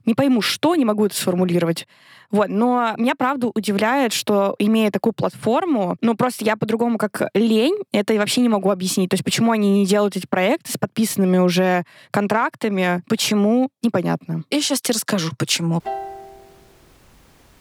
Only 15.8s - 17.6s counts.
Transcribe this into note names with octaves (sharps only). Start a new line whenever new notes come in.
F4 G4 E5